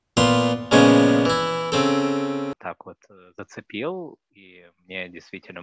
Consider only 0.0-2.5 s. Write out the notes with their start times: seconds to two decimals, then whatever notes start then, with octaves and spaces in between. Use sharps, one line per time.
0.17 A#2 B3 F4 C6
0.71 A#2 C#3 F3 G#3 B3 C#4
1.25 E3 E4
1.72 C#3 C4 A4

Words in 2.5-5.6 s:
так вот э, зацепил, и мне действительно